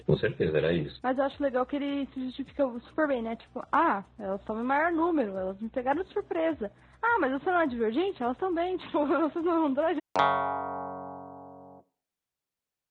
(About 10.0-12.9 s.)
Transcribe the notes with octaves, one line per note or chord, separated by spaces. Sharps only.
F#2 C#3